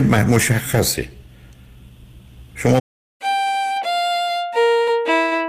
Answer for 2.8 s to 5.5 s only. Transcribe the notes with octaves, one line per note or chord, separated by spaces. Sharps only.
G5
F5
A#4
E4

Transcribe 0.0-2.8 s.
مشخصه. شما